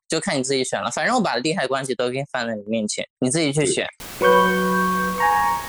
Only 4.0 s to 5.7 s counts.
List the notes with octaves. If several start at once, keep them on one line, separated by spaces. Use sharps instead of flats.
F#3 B4 C#6 G6
G#5 A#5 C#6